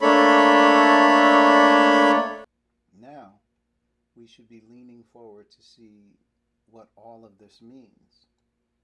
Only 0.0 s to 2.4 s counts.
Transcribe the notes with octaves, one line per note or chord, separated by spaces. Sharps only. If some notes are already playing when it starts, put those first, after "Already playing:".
A3 A#3 D4 A4 C#5 B5